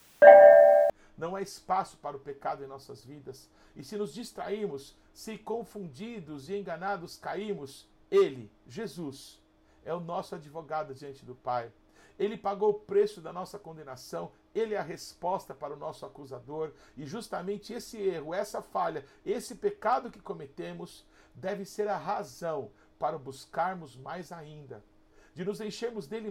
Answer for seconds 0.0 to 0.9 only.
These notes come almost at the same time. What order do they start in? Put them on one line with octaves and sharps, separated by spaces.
D5 E5 G5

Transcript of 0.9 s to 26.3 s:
Não há espaço para o pecado em nossas vidas. E se nos distraímos, se confundidos e enganados caímos, Ele, Jesus, é o nosso advogado diante do Pai. Ele pagou o preço da nossa condenação, ele é a resposta para o nosso acusador, e justamente esse erro, essa falha, esse pecado que cometemos, deve ser a razão para buscarmos mais ainda, de nos enchermos dele